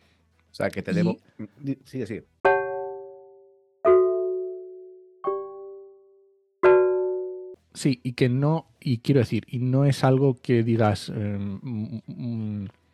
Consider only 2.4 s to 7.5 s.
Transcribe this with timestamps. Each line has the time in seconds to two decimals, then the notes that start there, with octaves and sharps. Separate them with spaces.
2.45 G4 C#5 F#5 A5
3.85 F#4 A4 E5
5.24 G4 D5 G5 C#6
6.63 F#4 B4 D5 A5